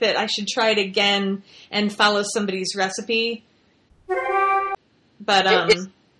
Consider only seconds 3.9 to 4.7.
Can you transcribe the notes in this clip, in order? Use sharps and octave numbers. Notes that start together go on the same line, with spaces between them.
F#4
C5
G5
G4